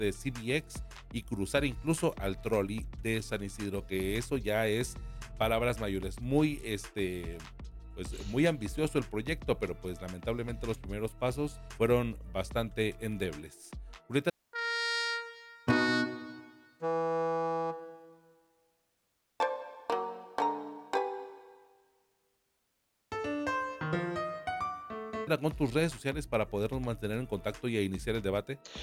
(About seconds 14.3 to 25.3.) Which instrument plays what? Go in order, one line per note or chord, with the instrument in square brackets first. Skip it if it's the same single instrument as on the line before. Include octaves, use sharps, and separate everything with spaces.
[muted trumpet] A#4
[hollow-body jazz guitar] B2 D#4 [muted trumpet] F#4
[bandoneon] E3
[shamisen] C5 D5 A5
F#3 A#3
D3 G#3 A#5
G4 B4 G#5
[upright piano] A4
D4
C5
D#3
F3
D#5
F#5
D6
A3
A3